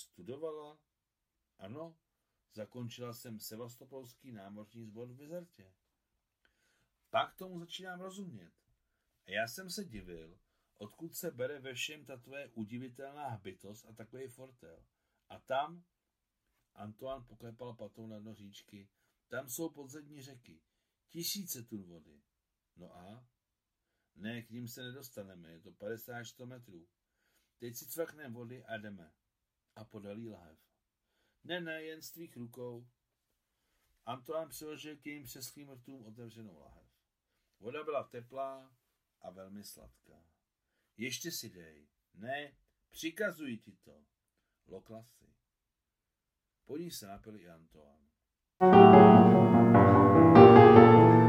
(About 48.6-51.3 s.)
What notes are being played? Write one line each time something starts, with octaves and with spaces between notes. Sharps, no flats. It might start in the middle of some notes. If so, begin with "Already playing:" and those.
Already playing: F#3 F#4
A2 G4
F#3 G#4
A#2
F#3
A#2
G2
G2
E3
A#2 G4
A#2 G#4
A#2 A4
E3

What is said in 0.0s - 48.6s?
studovala? Ano, Zakončila jsem sevastopolský námořní zbor v Vizertě. Pak tomu začínám rozumět. A já jsem se divil, odkud se bere ve všem ta tvoje udivitelná hbitost a takový fortel. A tam, Antoine poklepal patou na dno říčky, tam jsou podzemní řeky, tisíce tun vody. No a? Ne, k ním se nedostaneme, je to 50 metrů. Teď si cvakneme vody a jdeme. A podalí lahev. Ne, ne, jen z tvých rukou. Antoine přiložil k jejím přeschlým rtům otevřenou lahev. Voda byla teplá a velmi sladká. Ještě si dej. Ne, přikazuji ti to. Lokla si. Po ní se napil i Antoine.